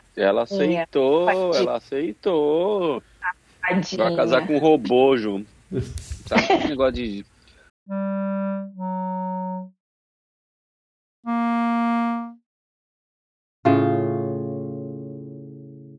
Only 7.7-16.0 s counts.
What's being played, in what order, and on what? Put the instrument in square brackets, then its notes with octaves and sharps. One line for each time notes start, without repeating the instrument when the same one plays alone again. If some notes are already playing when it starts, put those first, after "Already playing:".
[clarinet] G3
F#3
[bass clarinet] A#3
[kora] A2 C#3 F4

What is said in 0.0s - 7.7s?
ela aceitou, Tadinha. ela aceitou. tadinha. Vai casar com um robô, Ju. Sabe esse negócio de